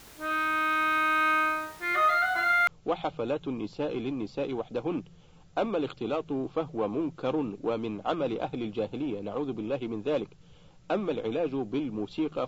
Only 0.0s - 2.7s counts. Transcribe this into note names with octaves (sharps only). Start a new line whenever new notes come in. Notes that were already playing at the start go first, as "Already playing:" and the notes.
D#4
F4
D#5
F5
F#5
F5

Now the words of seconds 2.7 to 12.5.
وحفلات النساء للنساء وحدهن. أما الاختلاط فهو منكر ومن عمل أهل الجاهلية نعوذ بالله من ذلك. أما العلاج بالموسيقى